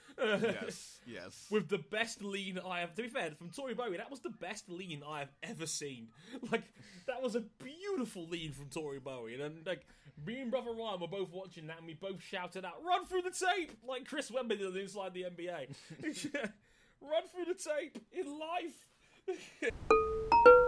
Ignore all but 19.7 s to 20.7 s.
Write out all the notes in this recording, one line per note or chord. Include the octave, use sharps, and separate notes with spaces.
A4
A#5
B4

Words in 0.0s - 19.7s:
yes, yes. with the best lean I have. To be fair, from Tori Bowie, that was the best lean I have ever seen. Like that was a beautiful lean from Tori Bowie, and then like me and brother Ryan were both watching that, and we both shouted out, "Run through the tape!" like Chris Webber did inside the NBA. Run through the tape in life.